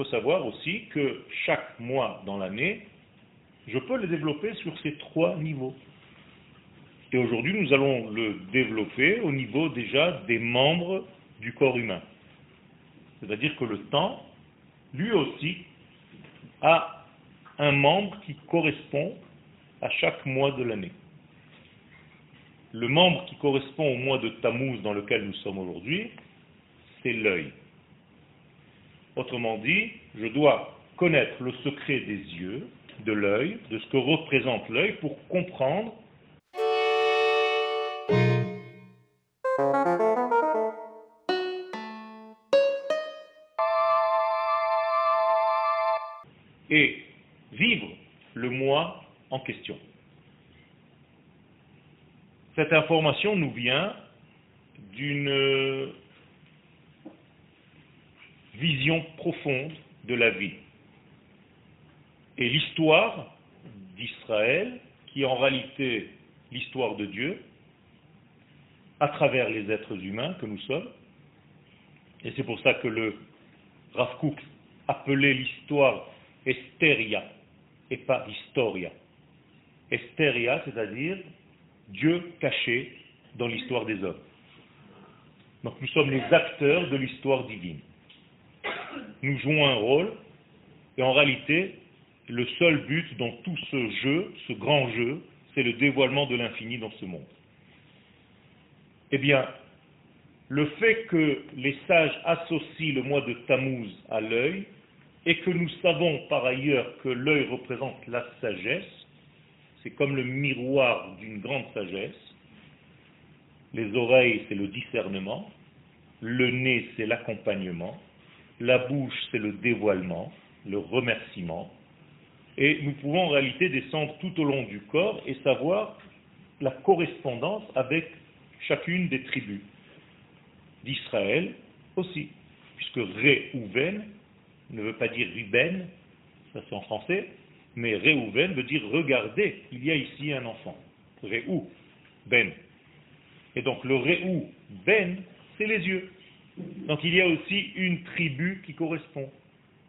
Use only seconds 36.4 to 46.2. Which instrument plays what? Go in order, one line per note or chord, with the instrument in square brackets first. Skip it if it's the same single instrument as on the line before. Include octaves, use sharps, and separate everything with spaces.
[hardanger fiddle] F#4 D5 [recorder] A4
[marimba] B2 F#3 G#4 [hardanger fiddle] D#4 F4
[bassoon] C5
C#3
C#4
F3
A3
B3
A#4
D#4
A3
[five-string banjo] F#4
A3
C#5
D#5
[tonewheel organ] E5 A5 C6 D6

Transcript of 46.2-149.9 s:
et vivre le mois en question. Cette information nous vient d'une vision profonde de la vie. Et l'histoire d'Israël, qui est en réalité l'histoire de Dieu, à travers les êtres humains que nous sommes, et c'est pour ça que le Rav appelait l'histoire Estheria et pas Historia. Estheria, c'est-à-dire Dieu caché dans l'histoire des hommes. Donc nous sommes les acteurs de l'histoire divine. Nous jouons un rôle, et en réalité, le seul but dans tout ce jeu, ce grand jeu, c'est le dévoilement de l'infini dans ce monde. Eh bien, le fait que les sages associent le mois de Tammuz à l'œil, et que nous savons par ailleurs que l'œil représente la sagesse, c'est comme le miroir d'une grande sagesse, les oreilles c'est le discernement, le nez c'est l'accompagnement, la bouche c'est le dévoilement, le remerciement, et nous pouvons en réalité descendre tout au long du corps et savoir la correspondance avec chacune des tribus d'Israël aussi, puisque Réhouven ne veut pas dire Ruben, ça c'est en français, mais Réhouven veut dire regardez, il y a ici un enfant. Réhou, Ben. Et donc le Réhou, Ben, c'est les yeux. Donc il y a aussi une tribu qui correspond.